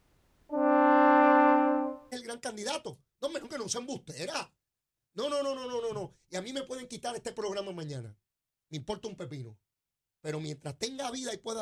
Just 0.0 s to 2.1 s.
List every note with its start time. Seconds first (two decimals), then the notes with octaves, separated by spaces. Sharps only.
0.52 C4 D4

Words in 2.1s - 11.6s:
es el gran candidato. No, menos que no sea embustera. No, no, no, no, no, no, no. Y a mí me pueden quitar este programa mañana. Me importa un pepino. Pero mientras tenga vida y pueda